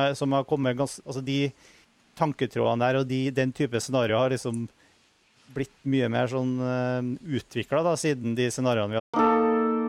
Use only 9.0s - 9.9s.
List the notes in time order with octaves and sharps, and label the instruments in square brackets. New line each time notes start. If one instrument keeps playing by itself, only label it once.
[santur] A#3
D#4
A4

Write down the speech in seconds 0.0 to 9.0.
er, som, har kommet ganske altså, De tanketrådene der og de, den type scenarioer har liksom blitt mye mer sånn uh, eh, utvikla siden de scenarioene vi